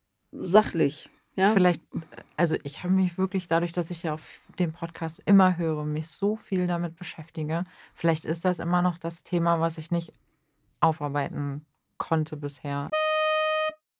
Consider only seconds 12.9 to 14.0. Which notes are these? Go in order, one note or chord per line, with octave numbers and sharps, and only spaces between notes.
D#5